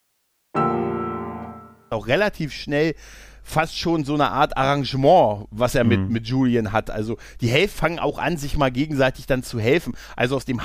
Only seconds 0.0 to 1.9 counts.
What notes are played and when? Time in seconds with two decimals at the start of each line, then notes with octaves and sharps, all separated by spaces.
0.55 F1 A#2 D3 F3 G4 E6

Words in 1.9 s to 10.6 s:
auch relativ schnell fast schon so eine Art Arrangement, was er mit, mhm. mit Julian hat. Also die Helf fangen auch an, sich mal gegenseitig dann zu helfen. Also aus dem